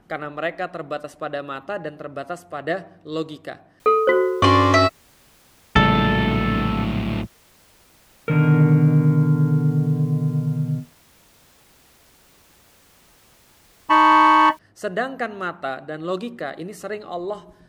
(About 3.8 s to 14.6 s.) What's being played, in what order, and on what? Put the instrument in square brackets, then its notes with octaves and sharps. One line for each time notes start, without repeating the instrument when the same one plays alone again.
[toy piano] A4
F#4 C5
[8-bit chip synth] G2 C#4 F#4 [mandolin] D5 C6 [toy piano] C#6
[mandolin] E5
[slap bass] A#1 C#3 G3 [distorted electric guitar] A2 F#3 [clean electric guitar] A4
[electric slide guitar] B2 D3 D#3 A#4
[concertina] D#4 A5 B5 C#6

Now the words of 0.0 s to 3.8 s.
Karena mereka terbatas pada mata dan terbatas pada logika.